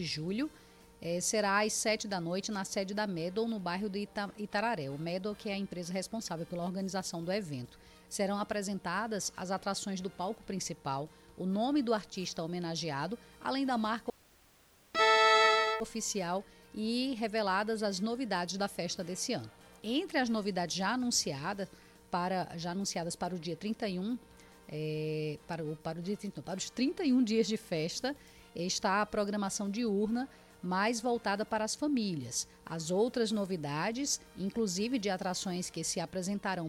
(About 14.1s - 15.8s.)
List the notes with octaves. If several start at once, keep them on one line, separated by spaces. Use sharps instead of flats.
A4 E5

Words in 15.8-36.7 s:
oficial e reveladas as novidades da festa desse ano. Entre as novidades já anunciadas para, já anunciadas para o dia 31 é, para, o, para, o dia, então, para os 31 dias de festa, está a programação diurna mais voltada para as famílias. As outras novidades, inclusive de atrações que se apresentarão